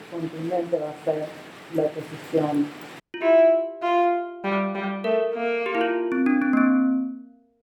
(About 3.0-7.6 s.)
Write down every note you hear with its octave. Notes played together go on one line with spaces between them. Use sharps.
F4
E4 G4
F4
G3
G3
A3 A#4
A#3
G4
E4
F4
C4
D4
C4
A#3
C4